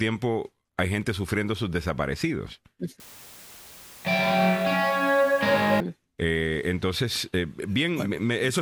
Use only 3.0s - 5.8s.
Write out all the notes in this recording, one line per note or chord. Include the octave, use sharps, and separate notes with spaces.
F#3 E5 G5
C#4
C#5
G#3 A#4